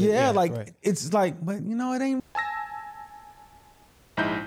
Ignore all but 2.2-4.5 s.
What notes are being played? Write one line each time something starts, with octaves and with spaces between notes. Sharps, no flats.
G#5 A5 E6 A#6
A#1 G#2 D#4 E4 G6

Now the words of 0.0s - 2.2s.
yeah, like right. it's like, but you know, it ain't